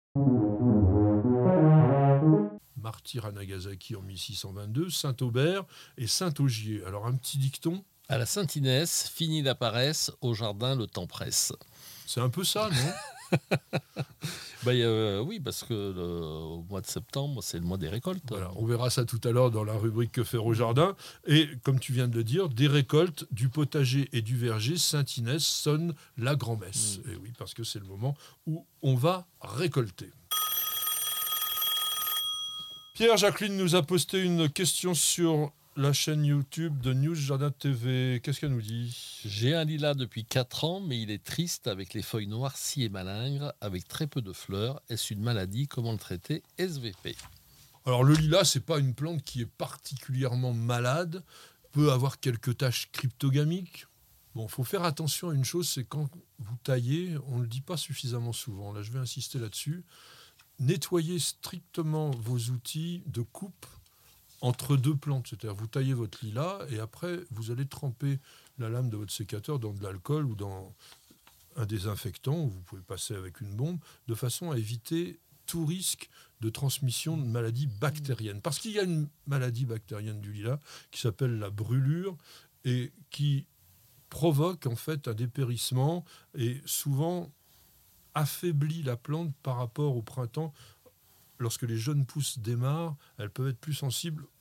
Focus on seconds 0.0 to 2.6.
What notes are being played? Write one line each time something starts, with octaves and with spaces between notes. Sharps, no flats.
C#3
B2
G#2
G#2
B2
G#2
F#2
G#2
B2
F#3
D#3
B2
C#3
D#3
G#3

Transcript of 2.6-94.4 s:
martyr à Nagasaki en 1622, Saint-Aubert et Saint-Augier. Alors, un petit dicton À la Saint-Inès, fini la paresse, au jardin le temps presse. C'est un peu ça, non? bah, euh, oui, parce que au mois de septembre, c'est le mois des récoltes. on verra ça tout à l'heure dans la rubrique Que faire au jardin. Et comme tu viens de le dire, des récoltes du potager et du verger, Saint-Inès sonne la grand-messe. Mm. Et oui, parce que c'est le moment où on va récolter. Pierre Jacqueline nous a posté une question sur la chaîne YouTube de News Jardin TV. Qu'est-ce qu'elle nous dit? J'ai un lilas depuis 4 ans, mais il est triste avec les feuilles noircies et malingres, avec très peu de fleurs. Est-ce une maladie? Comment le traiter? SVP. Alors le lilas, c'est pas une plante qui est particulièrement malade, peut avoir quelques taches cryptogamiques. Bon, faut faire attention à une chose, c'est quand vous taillez, on ne le dit pas suffisamment souvent. Là, je vais insister là-dessus. nettoyez strictement vos outils de coupe entre deux plantes. C'est-à-dire, vous taillez votre lilas et après, vous allez tremper la lame de votre sécateur dans de l'alcool ou dans un désinfectant, vous pouvez passer avec une bombe, de façon à éviter tout risque de transmission de maladies bactériennes. Parce qu'il y a une maladie bactérienne du lilas qui s'appelle la brûlure et qui provoque en fait un dépérissement et souvent affaiblit la plante par rapport au printemps. Lorsque les jeunes pousses démarrent, elles peuvent être plus sensibles